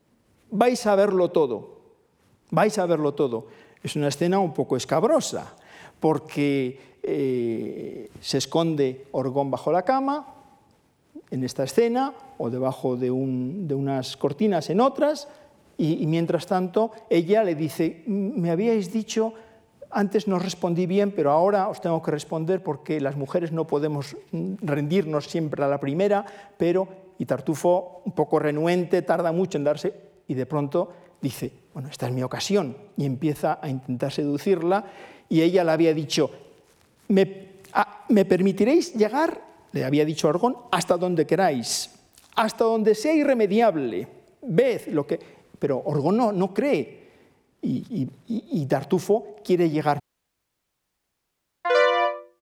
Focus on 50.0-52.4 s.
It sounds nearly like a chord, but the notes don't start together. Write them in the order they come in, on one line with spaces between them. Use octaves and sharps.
F4 B4 D5